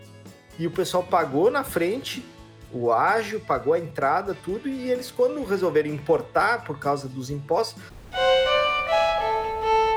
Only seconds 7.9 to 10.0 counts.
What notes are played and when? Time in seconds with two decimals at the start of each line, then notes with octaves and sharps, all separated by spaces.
8.14 C5 F#5
8.48 D5
8.89 E5 G#5
9.20 A4
9.64 A4